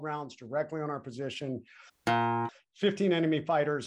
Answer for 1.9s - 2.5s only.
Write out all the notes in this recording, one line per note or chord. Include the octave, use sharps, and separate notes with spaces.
A#2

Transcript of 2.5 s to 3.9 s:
15 enemy fighters.